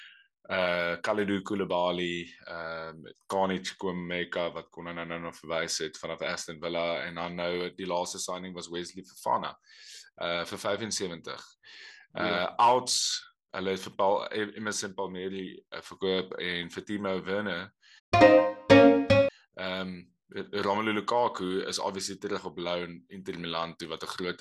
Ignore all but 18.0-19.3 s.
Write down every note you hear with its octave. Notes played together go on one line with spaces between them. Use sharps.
F4
C4 D#4
A#3 C#4
C#4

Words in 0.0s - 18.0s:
uh Kalidou Koulibaly, ehm um, Garnich Kwameka wat kon nou nou nog verwys het vanaf Aston Villa en dan nou die laaste signing was Wesley Fofana uh vir 75. Uh ja. outs hulle het vir Paul Emerson Palmieri uh, verkoop en vir Timo Werner.